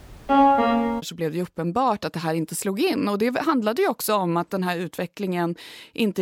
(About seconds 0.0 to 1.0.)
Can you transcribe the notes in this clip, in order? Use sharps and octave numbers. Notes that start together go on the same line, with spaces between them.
C#4
A#3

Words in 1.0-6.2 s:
så blev det uppenbart att det här inte slog in. Och det handlade ju också om att den här utvecklingen inte